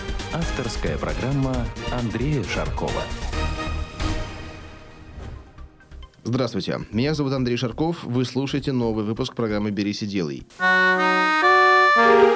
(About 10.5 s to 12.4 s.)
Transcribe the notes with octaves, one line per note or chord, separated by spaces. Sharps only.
F#3 F#4
D#4
F#4 D5
A#3 G4 G#4 A#4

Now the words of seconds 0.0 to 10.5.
авторская программа Андрея Шаркова. Здравствуйте, меня зовут Андрей Шарков, вы слушаете новый выпуск программы «Берись и делай».